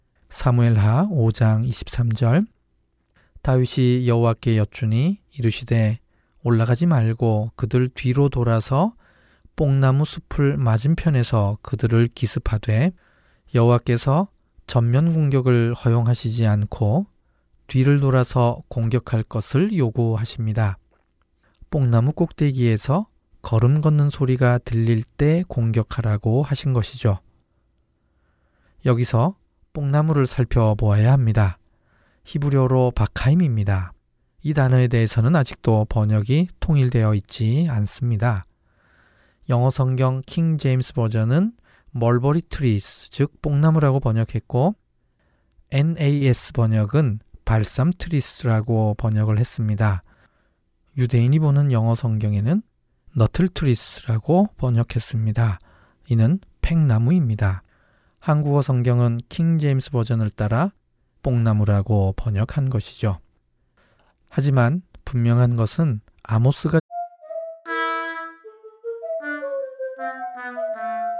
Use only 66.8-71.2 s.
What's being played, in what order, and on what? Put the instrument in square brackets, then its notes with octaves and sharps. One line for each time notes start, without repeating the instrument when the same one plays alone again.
[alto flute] F5
D#5
E5
[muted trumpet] E4 [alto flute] A#4
[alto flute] A4
A4
A#4
E5
[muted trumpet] D4 [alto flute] D#5
[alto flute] C#5
C5
C5
[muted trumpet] C4 [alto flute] F5
[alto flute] F#5
[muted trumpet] B3
[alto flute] E5
[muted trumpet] A3 [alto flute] F5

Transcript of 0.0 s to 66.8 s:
사무엘하 5장 23절 다윗이 여호와께 여쭈니 이르시되 올라가지 말고 그들 뒤로 돌아서 뽕나무 숲을 맞은편에서 그들을 기습하되 여호와께서 전면 공격을 허용하시지 않고 뒤를 돌아서 공격할 것을 요구하십니다. 뽕나무 꼭대기에서 걸음 걷는 소리가 들릴 때 공격하라고 하신 것이죠. 여기서 뽕나무를 살펴보아야 합니다. 히브리어로 바카임입니다. 이 단어에 대해서는 아직도 번역이 통일되어 있지 않습니다. 영어 성경 King James Version은 mulberry trees, 즉 뽕나무라고 번역했고 NAS 번역은 balsam trees라고 번역을 했습니다. 유대인이 보는 영어 성경에는 myrtle trees라고 번역했습니다. 이는 팽나무입니다. 한국어 성경은 킹 제임스 버전을 따라 뽕나무라고 번역한 것이죠. 하지만 분명한 것은 아모스가